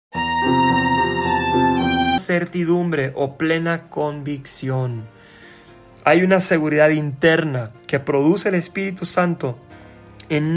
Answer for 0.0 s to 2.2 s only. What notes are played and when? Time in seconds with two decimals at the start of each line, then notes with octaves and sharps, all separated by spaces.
0.15 E2 A#5
0.42 C3 F3 C4 G4
0.70 E2
0.97 C3 F3 C4 G4
1.24 E2 A5
1.52 C3 F3 C4 G4
1.80 E2 G5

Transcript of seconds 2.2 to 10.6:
certidumbre o plena convicción. Hay una seguridad interna que produce el Espíritu Santo en